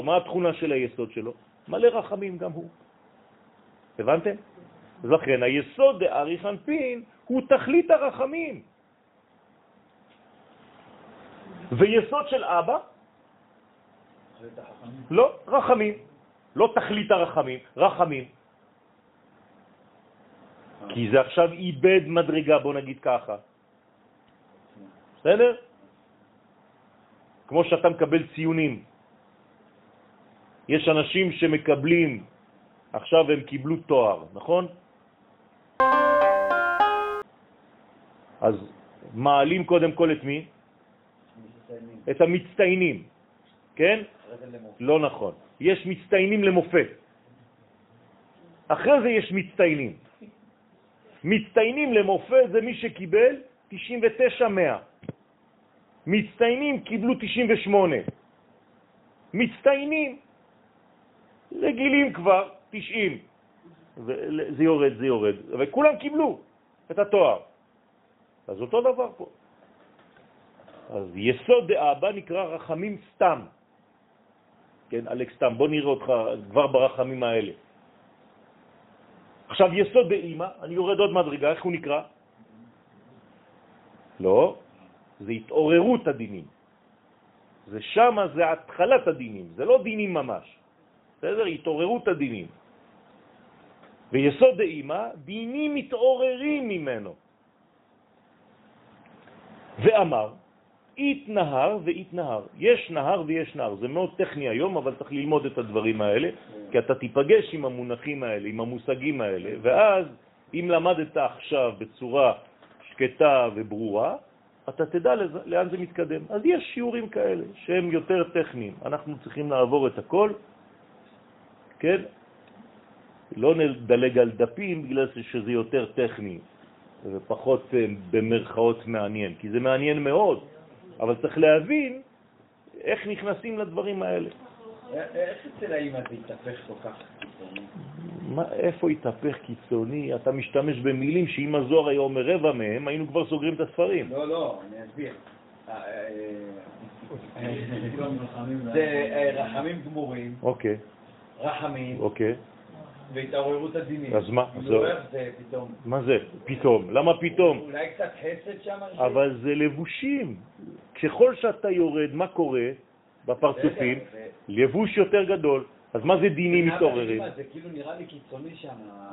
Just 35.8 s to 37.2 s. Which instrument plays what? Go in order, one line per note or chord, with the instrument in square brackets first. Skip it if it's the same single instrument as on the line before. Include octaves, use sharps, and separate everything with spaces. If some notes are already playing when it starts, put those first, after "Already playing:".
Already playing: [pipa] C4 [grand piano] C5
[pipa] D4
G3
F4
G#4